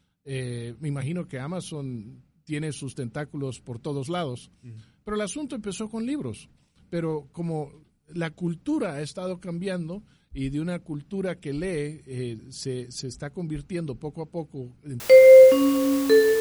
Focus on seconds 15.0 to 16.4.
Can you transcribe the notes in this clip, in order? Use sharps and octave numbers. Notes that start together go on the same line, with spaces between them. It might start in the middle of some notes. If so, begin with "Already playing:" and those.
C5
C#4
A4